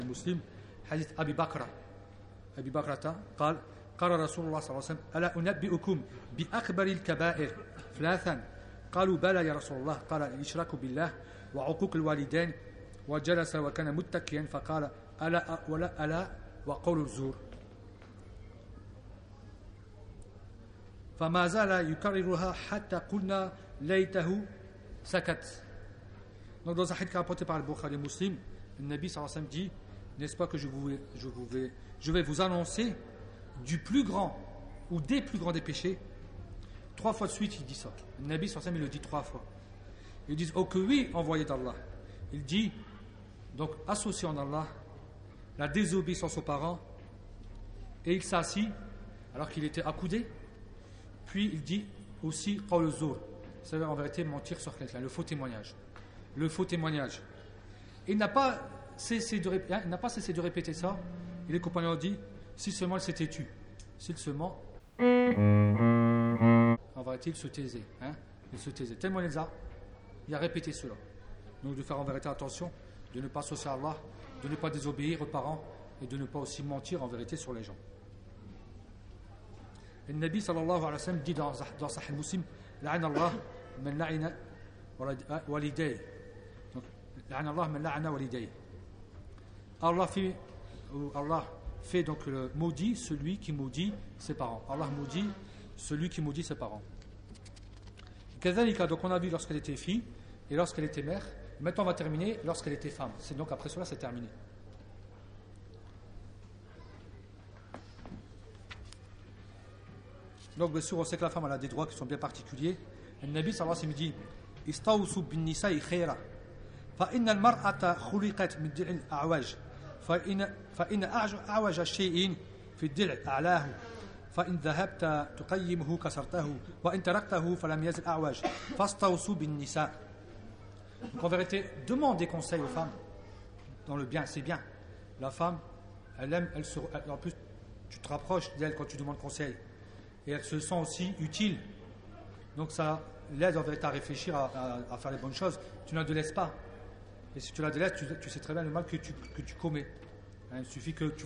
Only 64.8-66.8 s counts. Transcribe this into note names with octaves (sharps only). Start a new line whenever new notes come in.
B3
G#2
A#2
A#2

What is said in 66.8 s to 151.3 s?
en va-t-il se taisait. Hein, il se taisait. Tellement les il a répété cela. Donc de faire en vérité attention, de ne pas associer à Allah, de ne pas désobéir aux parents et de ne pas aussi mentir en vérité sur les gens. Et le Nabi sallallahu alayhi wa sallam dit dans, dans Sahih Muslim La'an Allah, man la'ina waliday. لعن الله من لعن والديه Allah fait, Allah fait donc le maudit celui qui maudit ses parents. Allah maudit celui qui maudit ses parents. donc on a vu lorsqu'elle était fille et lorsqu'elle était mère. Maintenant on va terminer lorsqu'elle était femme. C'est donc après cela c'est terminé. Donc bien sûr on sait que la femme a des droits qui sont bien particuliers. Le Nabi sallallahu alayhi wa sallam dit Istawsu bin nisa'i khayra. فإن المرأة خلقت من درع أعوج فإن فإن أعوج شيء في الدرع أعلاه فإن ذهبت تقيمه كسرته وإن تركته فلم يزل أعوج فاستوصوا بالنساء Donc en vérité, demande des conseils aux femmes dans le bien, c'est bien. La femme, elle aime, elle se, en plus, tu te rapproches d'elle quand tu demandes conseil. Et elle se sent aussi utile. Donc ça l'aide en vérité à réfléchir, à, à, à faire les bonnes choses. Tu ne la laisses pas. Et si tu la délaisses, tu, sais très bien le mal que tu, commets. Hein, il suffit que tu